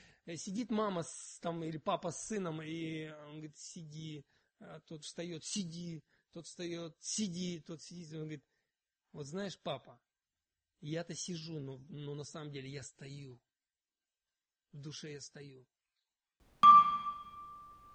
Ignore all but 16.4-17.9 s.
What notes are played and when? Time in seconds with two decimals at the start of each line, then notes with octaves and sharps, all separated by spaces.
16.63 D6